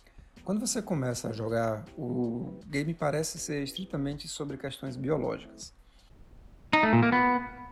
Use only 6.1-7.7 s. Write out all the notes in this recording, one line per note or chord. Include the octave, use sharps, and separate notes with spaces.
D#4
A3
A#2
A#3
B3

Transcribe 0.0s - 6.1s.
Quando você começa a jogar, o game parece ser estritamente sobre questões biológicas,